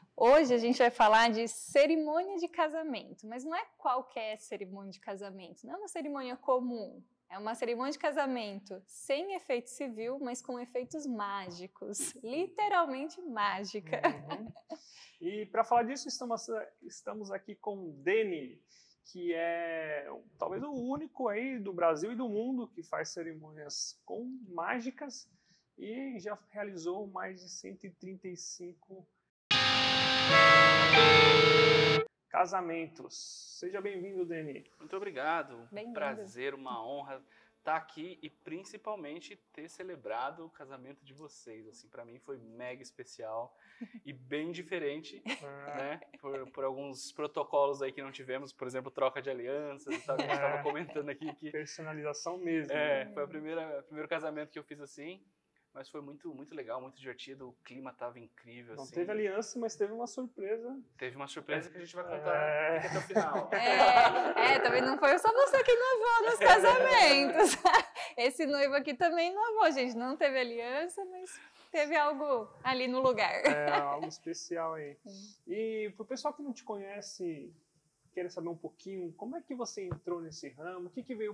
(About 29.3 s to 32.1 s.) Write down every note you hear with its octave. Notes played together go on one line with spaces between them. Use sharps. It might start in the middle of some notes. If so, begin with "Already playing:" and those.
C4 G#4
D#3 E3 C#5 E5
A4 A#4 G5